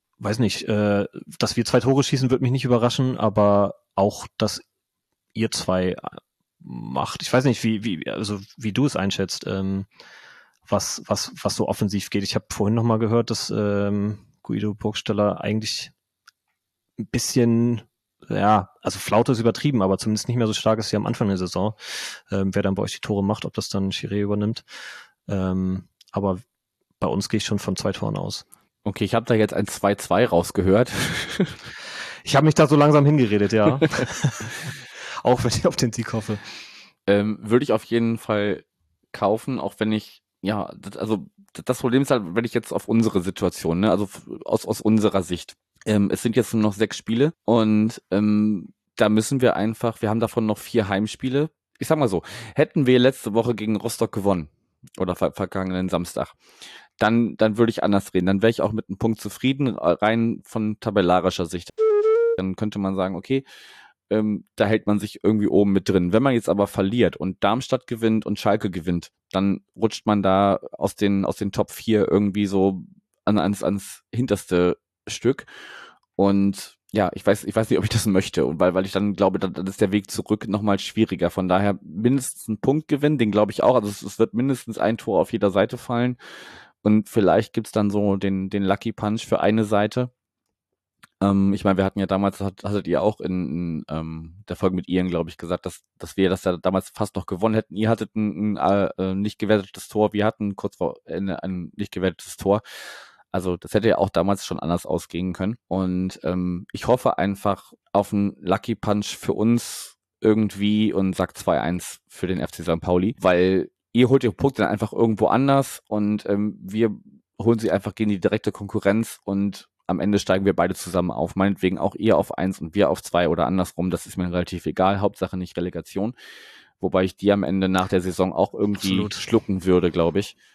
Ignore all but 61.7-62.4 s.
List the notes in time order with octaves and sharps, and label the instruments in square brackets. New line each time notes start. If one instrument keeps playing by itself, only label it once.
[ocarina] A4
G#4
A4
A#4